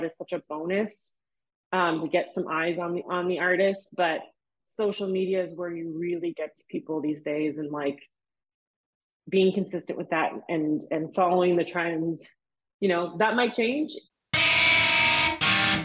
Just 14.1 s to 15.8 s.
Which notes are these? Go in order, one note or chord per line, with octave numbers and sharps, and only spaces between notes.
D#4 E4
D#3 G3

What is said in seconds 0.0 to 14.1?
is such a bonus um, to get some eyes on the on the artist, but social media is where you really get to people these days and like being consistent with that and and following the trends. You know that might change